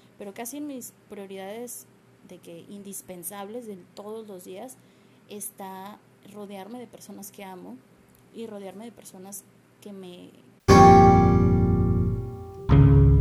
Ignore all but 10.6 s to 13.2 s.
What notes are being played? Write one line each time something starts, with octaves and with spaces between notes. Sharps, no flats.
G1 F2 A#2 G3 C#4 G4
G#1 C#2 C#3